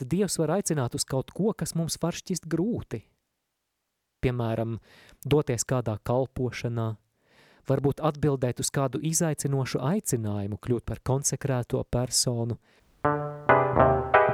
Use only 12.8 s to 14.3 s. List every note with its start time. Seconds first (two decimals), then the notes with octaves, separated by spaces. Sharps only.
13.05 D3
13.49 C3 D4 G#4 B4
13.76 D#2 C3
14.14 G4 G#4 B4 D#5 E5 F#5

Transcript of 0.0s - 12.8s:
Dievs var aicināt uz kaut ko, kas mums var šķist grūti. Piemēram, doties kādā kalpošanā, varbūt atbildēt uz kādu izaicinošu aicinājumu, kļūt par konsekrēto personu,